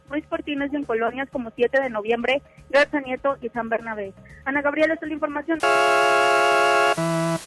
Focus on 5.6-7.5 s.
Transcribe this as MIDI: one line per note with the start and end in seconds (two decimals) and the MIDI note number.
5.63 6.92 65
5.63 6.92 68
5.63 6.92 73
5.63 6.92 76
5.63 6.92 77
6.97 7.36 52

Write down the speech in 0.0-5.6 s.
Luis Cortines y en colonias como 7 de noviembre, Garza Nieto y San Bernabé. Ana Gabriela, esta es la información.